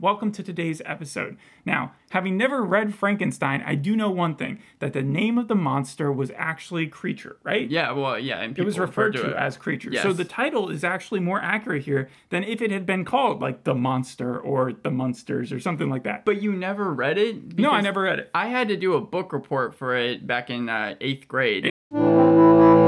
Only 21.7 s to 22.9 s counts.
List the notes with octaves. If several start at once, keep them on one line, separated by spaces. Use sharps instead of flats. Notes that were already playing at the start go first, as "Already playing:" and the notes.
A2 E3 D4
C4
E4
E4